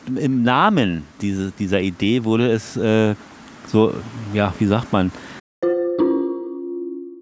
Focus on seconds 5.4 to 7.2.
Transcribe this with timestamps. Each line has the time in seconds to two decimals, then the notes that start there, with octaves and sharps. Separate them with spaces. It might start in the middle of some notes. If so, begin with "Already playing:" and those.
5.63 F4 C5
5.99 C#4 E4 F4